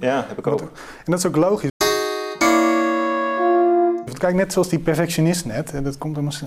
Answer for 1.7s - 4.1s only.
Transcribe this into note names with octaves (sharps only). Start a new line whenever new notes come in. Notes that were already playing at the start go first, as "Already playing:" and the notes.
D#4 F#4 G#4
A#3 D4 E4 C#5 C#7
F4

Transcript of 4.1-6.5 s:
Want kijk, net zoals die perfectionist net, dat, komt dan,